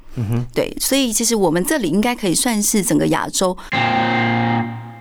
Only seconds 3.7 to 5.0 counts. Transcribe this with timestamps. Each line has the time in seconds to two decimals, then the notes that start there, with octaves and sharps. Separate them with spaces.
3.73 A#2 C4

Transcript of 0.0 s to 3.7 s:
嗯哼，对，所以其实我们这里应该可以算是整个亚洲，